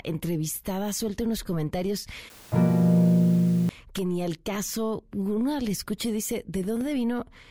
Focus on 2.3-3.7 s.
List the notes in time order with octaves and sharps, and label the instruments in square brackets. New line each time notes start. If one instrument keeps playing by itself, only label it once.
[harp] B2 F3 G3 A#3 F#4